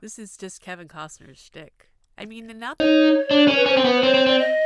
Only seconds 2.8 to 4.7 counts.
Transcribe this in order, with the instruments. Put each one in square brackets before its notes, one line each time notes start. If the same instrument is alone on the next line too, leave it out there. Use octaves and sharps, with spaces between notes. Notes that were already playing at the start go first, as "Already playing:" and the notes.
Already playing: [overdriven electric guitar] D#4 [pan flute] C#5
[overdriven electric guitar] D4
C#4
[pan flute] B4
[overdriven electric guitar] C#4 [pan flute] C5
[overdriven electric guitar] C4
B3
[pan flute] C5
[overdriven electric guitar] C4 [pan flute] C#5
[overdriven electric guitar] C4
[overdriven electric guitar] C4 [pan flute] D5
[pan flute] D#5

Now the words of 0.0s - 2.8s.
This is just Kevin Costner's shtick. I mean, not